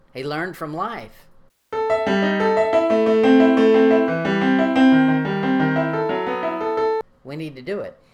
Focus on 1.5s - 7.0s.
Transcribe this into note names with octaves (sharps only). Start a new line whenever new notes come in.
A4
E5
G3
D#4
A4
E5
E4
A3
A3
C4
E4
A3
C4
E4
E3
G3
C4
E4
C4
D#3
D#3
G3
C4
D#3
E4
A4
F#3
B3
E4
A4
A4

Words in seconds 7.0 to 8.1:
We need to do it.